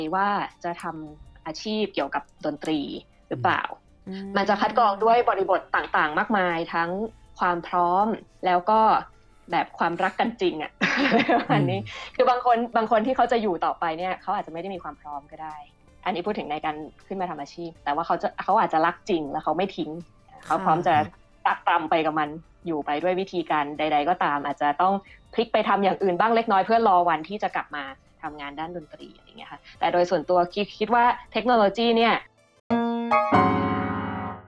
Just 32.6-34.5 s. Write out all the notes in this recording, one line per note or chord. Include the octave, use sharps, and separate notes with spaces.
A#3
D#5 G#5 C#6 D#6 C7 C#7
B1 F2 G#2 C#4 F#5 C6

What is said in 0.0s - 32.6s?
ว่าจะทำอาชีพเกี่ยวกับดนตรีหรือเปล่ามันจะคัดกรองด้วยบริบทต่างๆ มากมายทั้งความพร้อมแล้วก็แบบความรักกันจริงอะ่ะอันนี้คือบางคนบางคนที่เขาจะอยู่ต่อไปเนี่ยเขาอาจจะไม่ได้มีความพร้อมก็ได้อันนี้พูดถึงในการขึ้นมาทำอาชีพ แต่ว่าเขาจะเขาอาจจะรักจริงแล้วเขาไม่ทิ้งเขาพร้อมจะตักตำไปกับมันอยู่ไปด้วยวิธีการใด ๆ ก็ตาม อาจจะต้องพลิกไปทำอย่างอื่นบ้างเล็กน้อยเพื่อรอวันที่จะกลับมาทำงานด้านดนตรีอย่างเงี้ยค่ะแต่โดยส่วนตัวคิดคิดว่าเทคโนโลยีเนี่ย